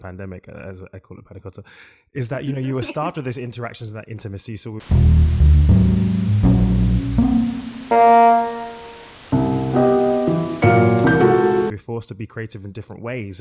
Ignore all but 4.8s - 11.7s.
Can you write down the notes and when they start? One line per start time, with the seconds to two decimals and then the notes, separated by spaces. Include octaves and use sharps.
4.91 D#1
5.40 D2
5.69 G#2 F#3
6.43 A#1 F#3 C#4
7.18 A#3 C4
7.91 A#3
9.32 C2
9.73 B3 G4 D#5
10.27 E3
10.62 A#2 F#3 A#4 F5 C#7
11.04 C2 E3 A#4 G6
11.20 G#3 F4 F#4 A4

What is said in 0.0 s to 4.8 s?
pandemic as i call it panna cotta is that you know you were starved of these interactions and that intimacy so we